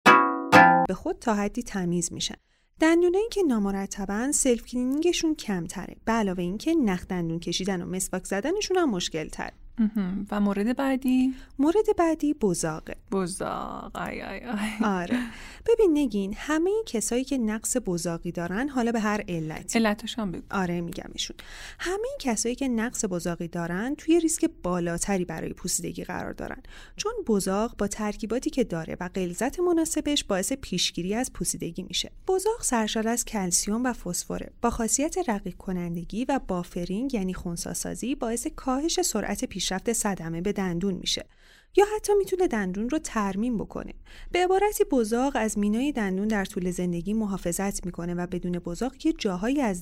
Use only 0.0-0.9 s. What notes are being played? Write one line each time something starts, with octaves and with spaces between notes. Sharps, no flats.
B3 C#4 E4 F#4
F3 C4 E4 F4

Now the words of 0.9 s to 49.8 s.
به خود تا حدی تمیز میشن. دندونایی که نامرتبن self cleaning شون کمتره. به علاوه اینکه نخ دندون کشیدن و مسواک زدنشون هم مشکل تر و مورد بعدی؟ مورد بعدی بزاقه. بزاق. آی آی آی. آره. ببین نگین همه این کسایی که نقص بزاقی دارن حالا به هر علتی. علتش هم بگو. آره میگمشون همه این کسایی که نقص بزاقی دارن توی ریسک بالاتری برای پوسیدگی قرار دارن. چون بزاق با ترکیباتی که داره و غلظت مناسبش باعث پیشگیری از پوسیدگی میشه. بزاق سرشار از کلسیوم و فسفره. با خاصیت رقیق کنندگی و buffering یعنی خونساسازی باعث کاهش سرعت پیشرفت صدمه به دندون میشه. یا حتی می‌تونه دندون رو ترمیم بکنه. به عبارتی بزاق از مینای دندون در طول زندگی محافظت می‌کنه و بدون بزاق یه جاهایی از